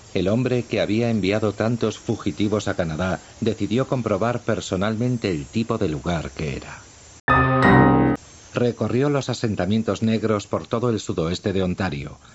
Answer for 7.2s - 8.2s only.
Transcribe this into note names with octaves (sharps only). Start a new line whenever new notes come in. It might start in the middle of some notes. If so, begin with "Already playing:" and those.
C3 D#6 A6
E1 C2 A#6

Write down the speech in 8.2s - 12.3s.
Recorrió los asentamientos negros por todo el sudoeste de Ontario